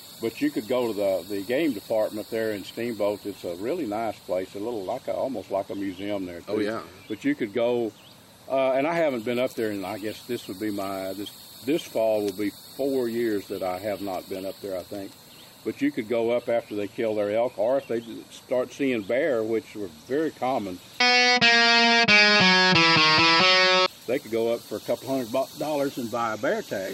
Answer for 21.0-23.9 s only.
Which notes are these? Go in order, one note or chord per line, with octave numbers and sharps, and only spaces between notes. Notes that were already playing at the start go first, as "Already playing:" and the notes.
Already playing: B3
A#3
G#3
F#3
E3
D#3
E3
F#3